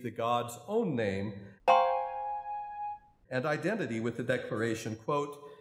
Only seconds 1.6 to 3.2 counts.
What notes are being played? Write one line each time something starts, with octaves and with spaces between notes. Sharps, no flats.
C5 F5 G5 G#5 A#5 C6 C#6